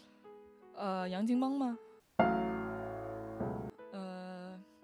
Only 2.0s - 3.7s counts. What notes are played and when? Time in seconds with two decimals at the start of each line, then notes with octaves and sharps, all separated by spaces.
2.19 A1 A2 F#3 F5
3.40 C#2 B2 F#3 A3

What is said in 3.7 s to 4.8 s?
呃，